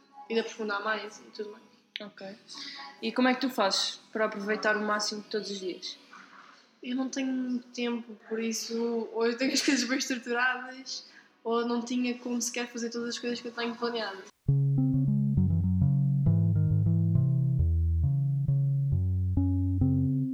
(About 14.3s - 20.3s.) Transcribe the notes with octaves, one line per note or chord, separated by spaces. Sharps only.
C#3
C4
C#3
G#3
F#2 F#3
E3
F#3
C#3
G#2 E3
D#3
G#2
E3
C3
E2
C#3
C#3
F#2
F#2 C#4
C#3 C4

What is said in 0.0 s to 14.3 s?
e de aprofundar mais e tudo mais. Ok. E como é que tu fazes para aproveitar o máximo de todos os dias? Eu não tenho muito tempo, por isso, ou eu tenho as coisas bem estruturadas, ou não tinha como sequer fazer todas as coisas que eu tenho planeadas.